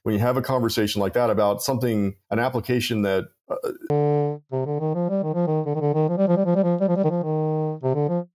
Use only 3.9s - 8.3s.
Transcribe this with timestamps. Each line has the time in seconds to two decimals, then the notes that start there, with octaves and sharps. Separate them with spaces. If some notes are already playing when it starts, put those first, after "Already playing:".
Already playing: D3
4.52 C3
4.66 D3
4.80 D#3
4.94 F3
5.09 G3
5.23 D#3
5.34 F3
5.47 D#3
5.66 D3
5.75 D#3
5.80 D3
5.94 D#3
6.09 F3
6.17 G3
6.28 F3
6.37 G3
6.45 F3
6.55 G3
6.64 F3
6.80 G3
6.88 F3
6.96 G3
7.04 D#3
7.10 F3
7.23 D#3
7.83 C3
7.95 D3
8.09 F3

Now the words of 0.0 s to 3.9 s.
when you have a conversation like that about something, an application that uh,